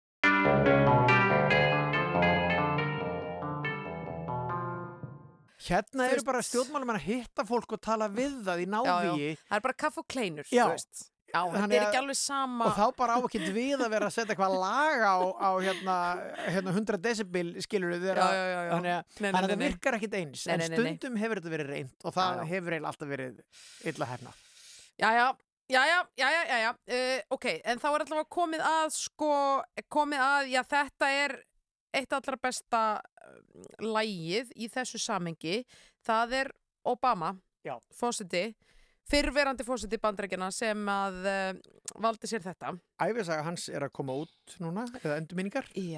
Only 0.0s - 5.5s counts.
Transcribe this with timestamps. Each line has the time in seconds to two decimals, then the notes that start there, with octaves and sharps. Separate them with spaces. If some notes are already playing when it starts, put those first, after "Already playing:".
0.24 G3 D4
0.45 C#2
0.66 C#2 C#4
0.87 B2
1.08 G3 G4
1.30 D2
1.50 D2 G#4
1.72 D3
1.93 F3 A4
2.15 F2
2.22 G#4
2.37 F2
2.50 A4
2.58 D3
2.78 G3 A#4
3.01 F2
3.22 F2
3.42 D3
3.63 G3 A4
3.85 E2
4.06 E2
4.28 B2
4.49 F3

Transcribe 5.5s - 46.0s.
hérna eru bara stjórnmálum að hitta fólk og tala við það í návíi það er bara kaff og kleinur, þú veist. Já, þetta er ekki alveg sama. og þá bara á ekki við að vera að setja eitthvað lag á, á hérna, hérna 100 decibel skilur við já. þannig að, það virkar ekkit eins Nei, en nei, nei, nei. stundum hefur þetta verið reynd og það hefur eiginlega alltaf verið illa hefna Já, já, já, já, uh, ok, en þá er alltaf komið að, sko, komið að, já, þetta er eitt allra besta uh, lægið í þessu samengi, það er Obama, fósiti, fyrrverandi fósiti bandrækjana sem að uh, valdi sér þetta. Æfisaga hans er að koma út núna eða endurminningar.